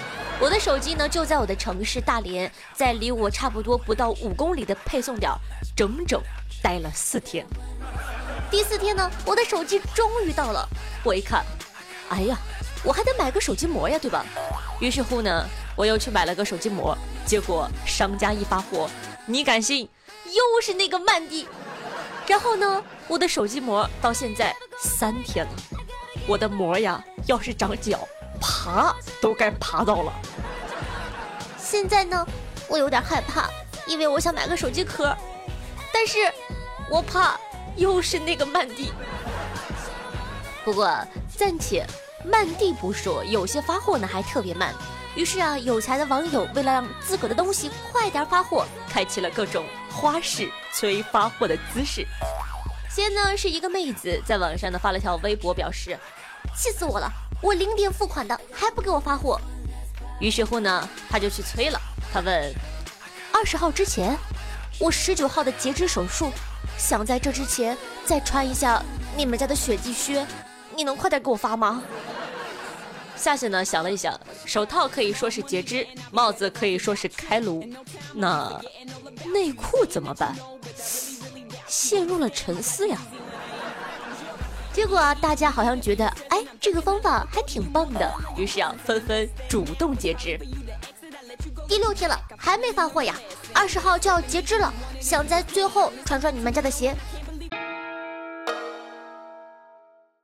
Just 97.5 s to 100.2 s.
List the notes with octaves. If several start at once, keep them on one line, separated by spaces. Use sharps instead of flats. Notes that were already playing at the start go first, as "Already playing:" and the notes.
E4 G#4 A#4
A#3 D#5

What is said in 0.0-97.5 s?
我的手机呢，就在我的城市大连，在离我差不多不到五公里的配送点，整整待了四天。第四天呢，我的手机终于到了。我一看，哎呀，我还得买个手机膜呀，对吧？于是乎呢，我又去买了个手机膜。结果商家一发货，你敢信？又是那个慢递。然后呢，我的手机膜到现在三天了，我的膜呀，要是长脚。爬都该爬到了。现在呢，我有点害怕，因为我想买个手机壳，但是我怕又是那个慢递。不过暂且慢递不说，有些发货呢还特别慢。于是啊，有才的网友为了让自个儿的东西快点发货，开启了各种花式催发货的姿势。先呢是一个妹子在网上呢发了条微博，表示气死我了。我零点付款的还不给我发货，于是乎呢，他就去催了。他问：二十号之前，我十九号的截肢手术，想在这之前再穿一下你们家的雪地靴，你能快点给我发吗？夏夏呢想了一想，手套可以说是截肢，帽子可以说是开颅，那内裤怎么办？陷入了沉思呀。结果啊，大家好像觉得，哎，这个方法还挺棒的，于是啊，纷纷主动截肢。第六天了，还没发货呀，二十号就要截肢了，想在最后穿穿你们家的鞋。